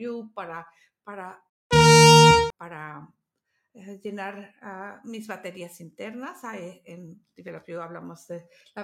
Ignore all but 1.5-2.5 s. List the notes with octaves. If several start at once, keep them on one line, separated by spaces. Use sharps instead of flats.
D#2 A#4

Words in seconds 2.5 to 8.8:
para llenar ah, mis baterías internas. en Developio hablamos de la